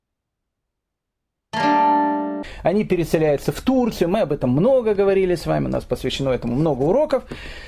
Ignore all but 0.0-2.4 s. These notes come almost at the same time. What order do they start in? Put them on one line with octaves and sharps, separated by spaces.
A3 A#3 G3 D4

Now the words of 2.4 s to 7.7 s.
Они переселяются в Турцию. Мы об этом много говорили с вами, у нас посвящено этому много уроков.